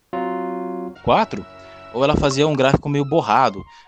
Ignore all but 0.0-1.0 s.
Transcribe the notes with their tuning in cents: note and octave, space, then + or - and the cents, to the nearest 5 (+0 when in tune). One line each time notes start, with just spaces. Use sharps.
F#3 +10 C4 +5 F4 +0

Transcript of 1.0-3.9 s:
4, ou ela fazia um gráfico meio borrado,